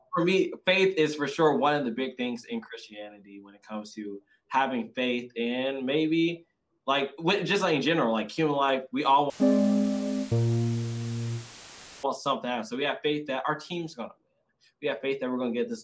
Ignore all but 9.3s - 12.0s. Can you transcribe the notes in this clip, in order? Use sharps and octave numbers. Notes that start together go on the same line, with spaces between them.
G#3 C4 D5
A#2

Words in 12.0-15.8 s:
want something else. So we have faith that our team's gonna win. We have faith that we're gonna get this